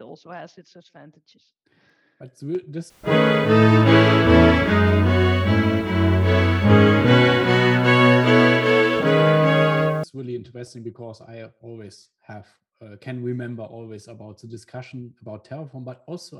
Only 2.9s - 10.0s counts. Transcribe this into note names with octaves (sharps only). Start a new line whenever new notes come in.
D#3 A3 C#4 G#4 B4
A2 A3 D#4 A4
E3 A3 C#4 E4 G#4
E2 C#4 E4 A4
F#2 G#3 D#4 G#4
B3 F#4 C#5
G#2 A3 C#4 E4
F#2 F#3 A3 E4
B3 E4 A4 C#5
G#2 D#3 G#3 C#4 G#4
B2 C#4 F#4 B4
B2 F#3 B3 F#4
B3 F#4 C#5
B3 E4 A4 C#5
B3 E4 A4 C#5
D#3 G#3 C#4 G#4 B4
C#4 G#4 C#5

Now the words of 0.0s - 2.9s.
also has its advantages. But this